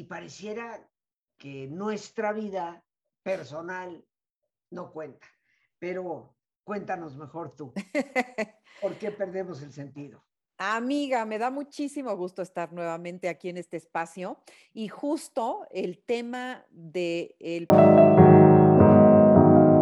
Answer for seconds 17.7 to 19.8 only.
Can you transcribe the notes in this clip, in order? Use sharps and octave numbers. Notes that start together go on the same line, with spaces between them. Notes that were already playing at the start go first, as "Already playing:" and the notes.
Already playing: G#2 D#3 F#3 D5
E5
E5
G#2 D#3 F#3
G#2 D#3 F#3 B3
G#2 D#3 F#3 B3 E5
F5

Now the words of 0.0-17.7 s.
pareciera que nuestra vida personal no cuenta. Pero cuéntanos mejor tú, ¿por qué perdemos el sentido? Amiga, me da muchísimo gusto estar nuevamente aquí en este espacio y justo el tema del